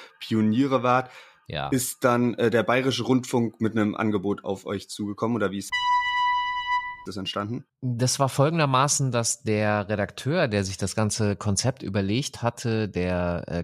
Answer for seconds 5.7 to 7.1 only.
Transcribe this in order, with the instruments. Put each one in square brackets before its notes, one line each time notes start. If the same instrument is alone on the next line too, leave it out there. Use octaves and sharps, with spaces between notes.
[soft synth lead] B5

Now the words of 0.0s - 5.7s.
Pioniere wart ja. ist dann äh, der Bayerische Rundfunk mit einem Angebot auf euch zugekommen oder wie ist